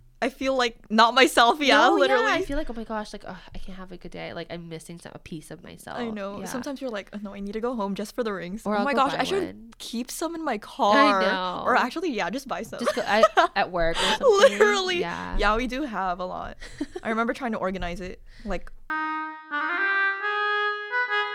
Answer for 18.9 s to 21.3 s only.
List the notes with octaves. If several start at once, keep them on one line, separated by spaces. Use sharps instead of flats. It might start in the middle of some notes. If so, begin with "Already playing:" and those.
Already playing: D#4
D4
D#4
F4
G4
G#4
B4
G#4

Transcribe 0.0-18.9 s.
I feel like not myself. Yeah, No, literally. I feel like oh my gosh, like I can't have a good day. Like I'm missing some a piece of myself. I know. Yeah. Sometimes you're like, oh, no, I need to go home just for the rings. Or oh I'll my gosh, I should one. keep some in my car. I know. Or actually, yeah, just buy some. just go, I, at work or something. Literally. Yeah. Yeah, we do have a lot. I remember trying to organize it, like